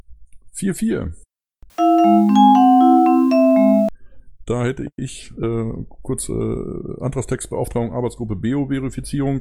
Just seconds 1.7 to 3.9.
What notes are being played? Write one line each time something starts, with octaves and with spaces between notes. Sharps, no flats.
E4 F5
F5
G#3
C4
G#5
C4 F#5
E4
C4
C4 E5
G#3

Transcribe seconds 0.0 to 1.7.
4-4.